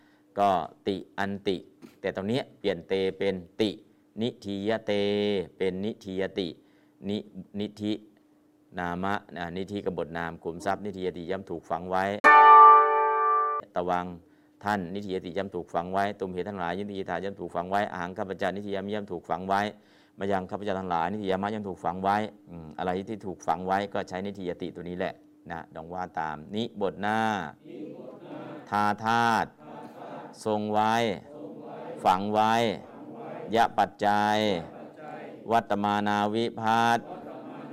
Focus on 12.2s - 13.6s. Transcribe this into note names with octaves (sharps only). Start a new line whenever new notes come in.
G4 A4 D5 F#5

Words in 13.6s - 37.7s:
ตะวังท่านนิทียติย่ำถูกฝังไว้ตุมเหตุทั้งหลายยินดีทาย่ำถูกฝังไว้อาหังข้าพเจ้านิทียมย่ำถูกฝังไว้มายังข้าพเจ้าทั้งหลายนิทียามะย่ำถูกฝังไว้อืมอะไรที่ถูกฝังไว้ก็ใช้นิทียติตัวนี้แหละนะดองว่าตามนิบทหน้าทาธาตุทรงไว้ฝังไว้ยะปัจจัยวัตมานาวิพัต